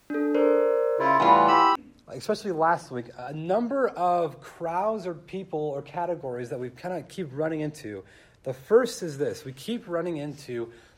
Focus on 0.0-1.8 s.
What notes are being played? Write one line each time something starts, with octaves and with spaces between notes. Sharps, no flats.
D4 A4
A#4 C5 D5
C#3 E4 F4
A2 E3 G3 B3 E4 F4 G5 G#5
G4 B5 E6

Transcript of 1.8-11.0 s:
especially last week, a number of crowds or people or categories that we kind of keep running into. The first is this we keep running into